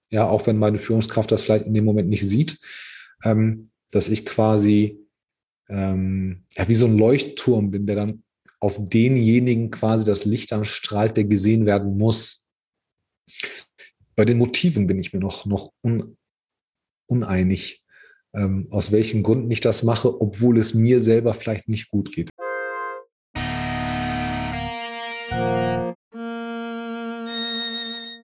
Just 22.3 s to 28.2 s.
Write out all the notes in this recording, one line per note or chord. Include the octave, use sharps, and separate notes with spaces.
F4 G#4 A#4 C5
D1 A3 B3 D#4
A#4 F5
D#1 F3 A#3 F#5
A#3
A#6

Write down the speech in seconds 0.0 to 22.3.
Ja, auch wenn meine Führungskraft das vielleicht in dem Moment nicht sieht, ähm, dass ich quasi ähm, ja, wie so ein Leuchtturm bin, der dann auf denjenigen quasi das Licht anstrahlt, der gesehen werden muss. Bei den Motiven bin ich mir noch, noch un, uneinig, ähm, aus welchen Gründen ich das mache, obwohl es mir selber vielleicht nicht gut geht